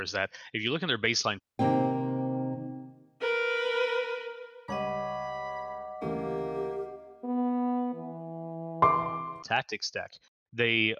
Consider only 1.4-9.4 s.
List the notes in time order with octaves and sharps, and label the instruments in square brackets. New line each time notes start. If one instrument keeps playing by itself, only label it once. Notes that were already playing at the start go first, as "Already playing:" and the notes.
[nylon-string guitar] C3 D#3 A#3 C4 G5
[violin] A#4 B4
[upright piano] C#2 G3 C#5 [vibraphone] D#5 F#5 D6 [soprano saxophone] B5
[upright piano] D2 C#3 E3 [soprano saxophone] A#3 [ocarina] G4
[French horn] B3
E3
[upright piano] C6 D6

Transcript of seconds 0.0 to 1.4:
Is that if you look in their baseline